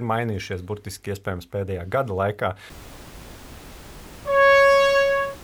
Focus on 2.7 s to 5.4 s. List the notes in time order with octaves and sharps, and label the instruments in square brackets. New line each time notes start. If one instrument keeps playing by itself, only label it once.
[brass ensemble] C#5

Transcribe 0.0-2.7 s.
mainījušies burtiski iespējams pēdējā gada laikā,